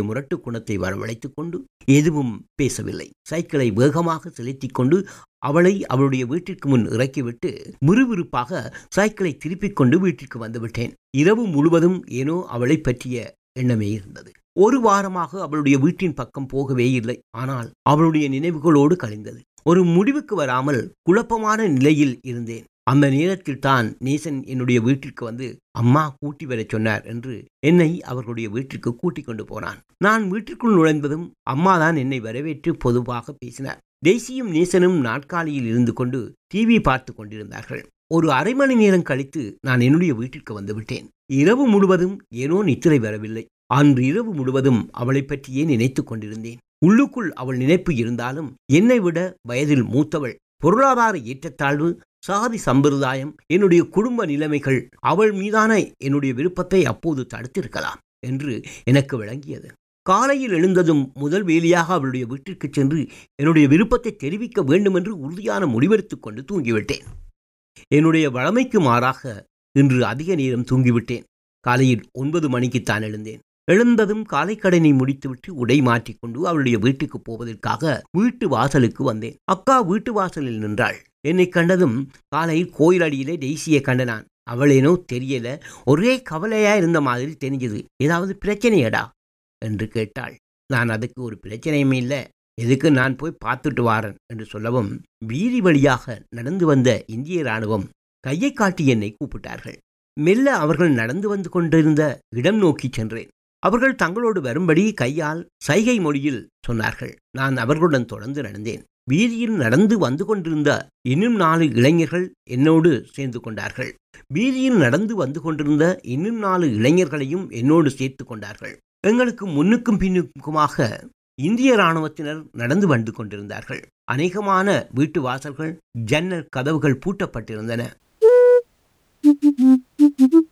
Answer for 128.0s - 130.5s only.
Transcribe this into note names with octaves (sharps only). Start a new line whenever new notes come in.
A4
B4
D4
D4
B3
C4
D4
C4
E4